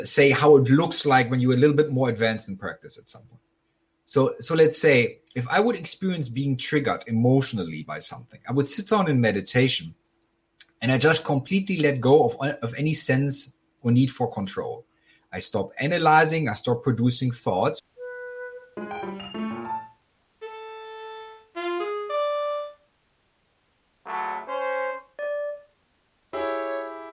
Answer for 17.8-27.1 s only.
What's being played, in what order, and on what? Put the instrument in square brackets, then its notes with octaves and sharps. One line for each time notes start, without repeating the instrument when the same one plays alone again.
[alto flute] B4
[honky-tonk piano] G#3
G5
G3
F7
A3
A#2
A5
[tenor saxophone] A4
F4
G#4
D5
[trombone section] C#2 F#3 A3
C#4 C5
[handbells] D5
[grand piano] E4 G4 G#4 [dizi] C#5